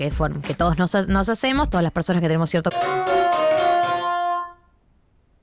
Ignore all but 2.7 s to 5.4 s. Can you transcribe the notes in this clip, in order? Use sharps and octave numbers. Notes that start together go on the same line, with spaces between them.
F4
C#3 F#4
F#3 C#4 F4
D#3 D#4
F#4
G#3 C#4 F4
F3 F4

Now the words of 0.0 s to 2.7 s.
que, que todos nos, hacemos, todas las personas que tenemos cierto